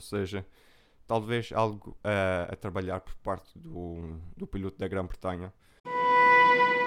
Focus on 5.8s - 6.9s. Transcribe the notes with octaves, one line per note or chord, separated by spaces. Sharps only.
B4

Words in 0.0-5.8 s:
ou seja, talvez algo uh, a trabalhar por parte do, do piloto da Grã-Bretanha.